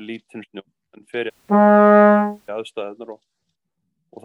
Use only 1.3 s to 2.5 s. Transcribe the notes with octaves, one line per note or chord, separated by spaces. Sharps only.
G#3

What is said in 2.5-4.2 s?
í aðstæðunar og, og